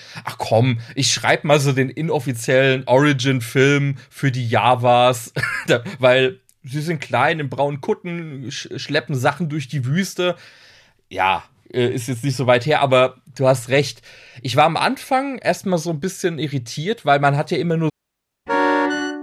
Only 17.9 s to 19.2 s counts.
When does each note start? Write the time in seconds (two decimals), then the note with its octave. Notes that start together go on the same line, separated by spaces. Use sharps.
18.49 D4 F#4 A#4 C#5
18.90 F#6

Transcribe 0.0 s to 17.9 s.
ach komm, ich schreibe mal so den inoffiziellen Origin-Film für die Javas, weil sie sind klein in braunen Kutten, sch schleppen Sachen durch die Wüste. Ja, äh, ist jetzt nicht so weit her, aber du hast recht. Ich war am Anfang erstmal so ein bisschen irritiert, weil man hat ja immer nur